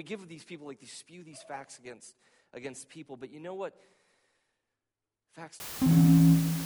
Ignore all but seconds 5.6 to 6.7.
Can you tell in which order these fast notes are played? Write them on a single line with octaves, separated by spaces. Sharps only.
C4 E3 C#4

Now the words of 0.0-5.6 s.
give these people, like, they spew these facts against, against people. But you know what? Facts